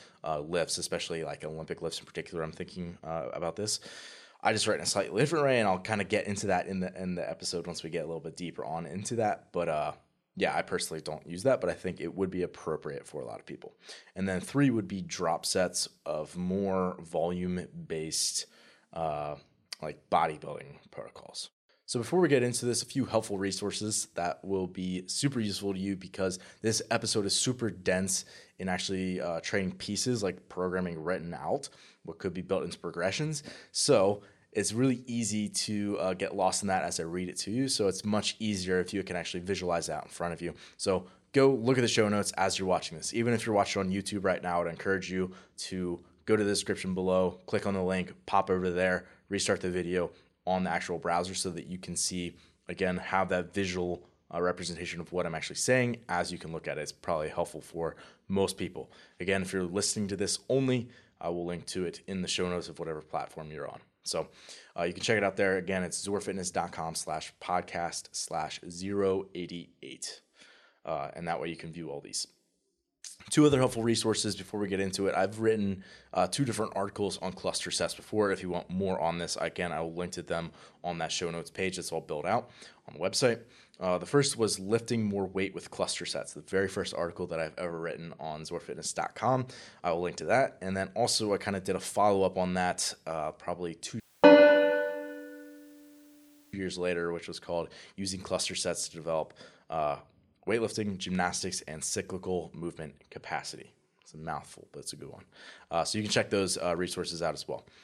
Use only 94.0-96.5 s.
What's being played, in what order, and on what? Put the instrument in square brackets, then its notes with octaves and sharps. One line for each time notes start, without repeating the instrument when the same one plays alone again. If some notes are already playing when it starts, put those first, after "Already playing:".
[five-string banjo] D4 B4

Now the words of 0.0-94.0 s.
uh, lifts, especially like Olympic lifts in particular. I'm thinking uh, about this. I just write in a slightly different way, and I'll kind of get into that in the in the episode once we get a little bit deeper on into that. But uh, yeah, I personally don't use that, but I think it would be appropriate for a lot of people. And then three would be drop sets of more volume based, uh, like bodybuilding protocols. So before we get into this, a few helpful resources that will be super useful to you because this episode is super dense in actually uh, training pieces like programming written out, what could be built into progressions. So it's really easy to uh, get lost in that as I read it to you. So it's much easier if you can actually visualize that in front of you. So go look at the show notes as you're watching this. Even if you're watching on YouTube right now, I'd encourage you to go to the description below, click on the link, pop over there, restart the video, on the actual browser so that you can see, again, have that visual uh, representation of what I'm actually saying as you can look at it. It's probably helpful for most people. Again, if you're listening to this only, I will link to it in the show notes of whatever platform you're on. So uh, you can check it out there. Again, it's zoarfitness.com slash podcast slash 088. Uh, and that way you can view all these two other helpful resources before we get into it. I've written uh, two different articles on cluster sets before. If you want more on this, again, I will link to them on that show notes page that's all built out on the website. Uh, the first was lifting more weight with cluster sets, the very first article that I've ever written on zoarfitness.com. I will link to that. And then also, I kind of did a follow up on that uh, probably two